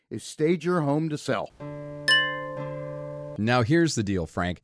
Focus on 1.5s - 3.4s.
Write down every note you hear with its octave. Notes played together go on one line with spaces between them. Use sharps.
D3
C5 A6 F#7
D3 D4